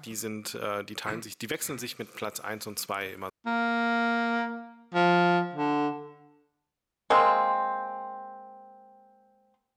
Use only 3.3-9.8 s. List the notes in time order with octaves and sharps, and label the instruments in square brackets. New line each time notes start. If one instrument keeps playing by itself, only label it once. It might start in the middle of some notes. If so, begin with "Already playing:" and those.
[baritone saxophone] A#3
F3
D3
[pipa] G#3 A#3 C4